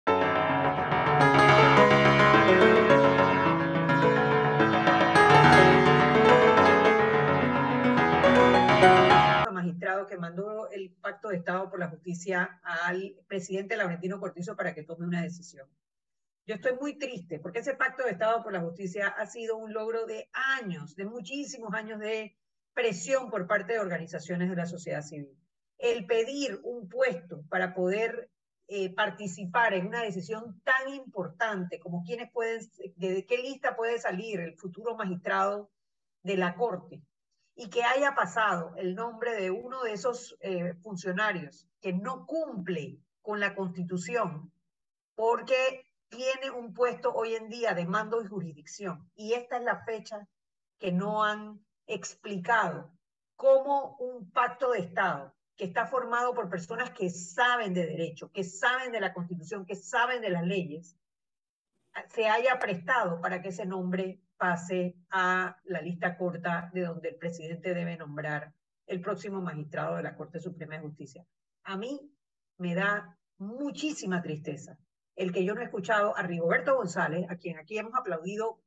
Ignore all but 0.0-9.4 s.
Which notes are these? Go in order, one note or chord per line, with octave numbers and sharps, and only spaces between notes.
F#2 A4
G#1
G#1
C#3
D2
E1
E1
D3
C#3 G#4
C#2 G#4
C#2
C#3 A4
G#3 B4
C#2
C#2
G#3
A2
F#3
A3
A3
C#3 C#5
F#2
F#2
C#3
E3
C#3
E3
C#3
A3 B4
D2
D3
D2
A2
A1
A1
A1
E1 G#4
D3 A4
E2
G#4
F#3
E2
D3
D3
A3
A4
G#1 B4
A3
A4
F#2
G#4
F#2
A3 G#4
F#1
D3
F#2
B3
C#3
B3
B3
E2 G#4
E1
B2 C#5
B2 B4
F#3 G#5
C#2
F#3 F#5
C#2
D2 G#5